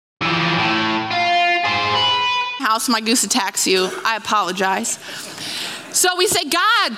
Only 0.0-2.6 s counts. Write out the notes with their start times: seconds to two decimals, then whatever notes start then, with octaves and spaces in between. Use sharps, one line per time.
0.22 E3 F3
0.58 A2
1.11 F4
1.65 G#4 C5
1.95 B4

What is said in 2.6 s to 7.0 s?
house and my goose attacks you, I apologize. So we say, God,